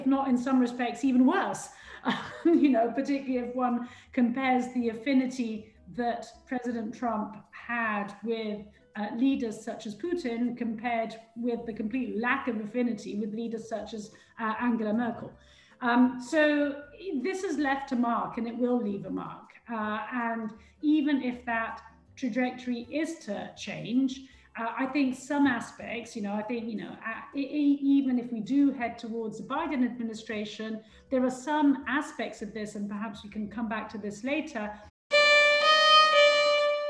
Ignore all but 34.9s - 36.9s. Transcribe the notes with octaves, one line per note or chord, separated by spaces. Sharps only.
D5
D#5
D5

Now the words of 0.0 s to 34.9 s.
not in some respects even worse, you know, particularly if one compares the affinity that President Trump had with uh, leaders such as Putin compared with the complete lack of affinity with leaders such as uh, Angela Merkel. Um, so this has left a mark and it will leave a mark. Uh, and even if that trajectory is to change, uh, I think some aspects, you know, I think, you know, uh, even if we do head towards the Biden administration, there are some aspects of this, and perhaps we can come back to this later,